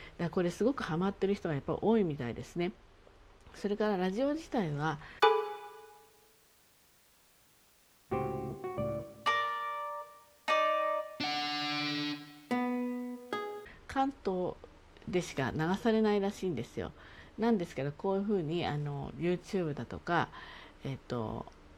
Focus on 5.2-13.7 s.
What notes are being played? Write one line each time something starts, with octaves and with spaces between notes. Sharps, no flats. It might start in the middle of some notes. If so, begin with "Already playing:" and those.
G#4 A4 G#5 B5 D6 F#6
C#2 A2 C3 F#4 G4 C5
F#4
C#2 A2 D5
A#4 D5
D#4 D5
D4 F#5
B3
G#4